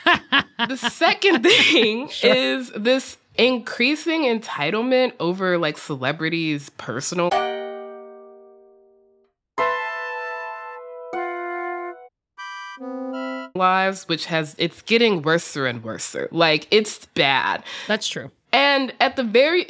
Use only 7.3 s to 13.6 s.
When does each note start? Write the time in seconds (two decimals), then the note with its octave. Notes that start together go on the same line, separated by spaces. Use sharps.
7.31 A#3 G4 D#5 F#5 G5
9.58 B4 E5 A5 C6
11.13 F4 F#5
12.38 B5 D6 G6
12.80 B3 C4
13.13 E5 B5 F6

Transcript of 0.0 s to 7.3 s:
the second thing is this increasing entitlement over like celebrities' personal